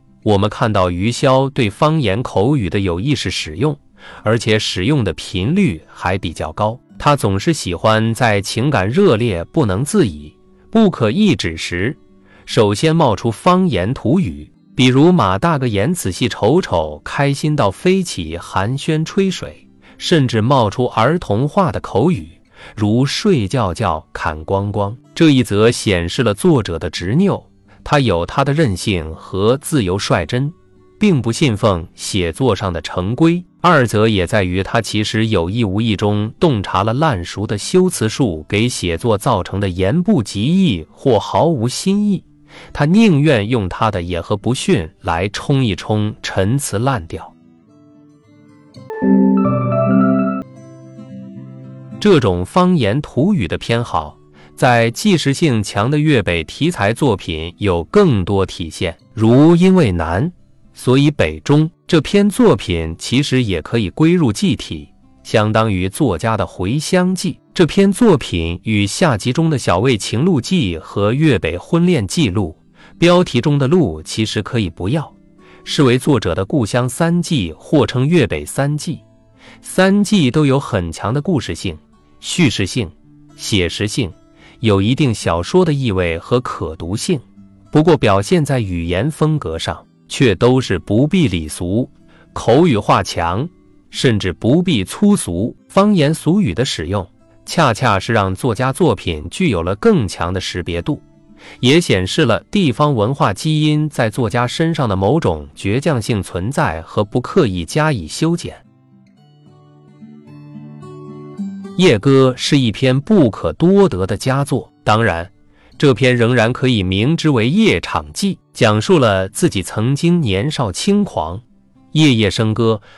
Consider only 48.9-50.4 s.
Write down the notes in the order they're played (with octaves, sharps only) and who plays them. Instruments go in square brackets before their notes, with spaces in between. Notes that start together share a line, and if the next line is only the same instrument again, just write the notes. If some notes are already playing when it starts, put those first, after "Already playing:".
Already playing: [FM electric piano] A4 A5
G3 C4
E6
B2 D5 D6
D6
E5 E6
G3 C4 F6
E5 E6
E6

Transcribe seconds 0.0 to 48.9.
我们看到余潇对方言口语的有意识使用，而且使用的频率还比较高。他总是喜欢在情感热烈、不能自已、不可抑制时，首先冒出方言土语，比如马大个眼仔细瞅瞅，开心到飞起，寒暄吹水。甚至冒出儿童话的口语，如“睡觉觉”“砍光光”。这一则显示了作者的执拗，他有他的任性和自由率真，并不信奉写作上的成规。二则也在于他其实有意无意中洞察了烂熟的修辞术给写作造成的言不及义或毫无新意，他宁愿用他的野和不逊来冲一冲陈词滥调。